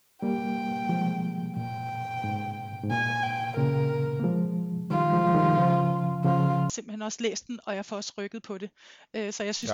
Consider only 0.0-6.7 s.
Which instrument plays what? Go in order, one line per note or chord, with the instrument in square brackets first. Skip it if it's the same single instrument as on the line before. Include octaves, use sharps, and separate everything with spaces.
[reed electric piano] G3 A#3 [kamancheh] G5
[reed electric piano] F3 G#3
[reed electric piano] A#2 [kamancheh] G5
[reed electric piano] G#2
G#2
[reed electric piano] A#2 [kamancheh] G#5
[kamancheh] G5
[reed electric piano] A#2 C#3 [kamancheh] A#4
[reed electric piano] A#3
F3 G#3
[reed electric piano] D#3 G3 [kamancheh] F4
[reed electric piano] F3 G#3
F3
D#3 G3
C#3 F3
[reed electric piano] C#3 F3 [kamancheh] F4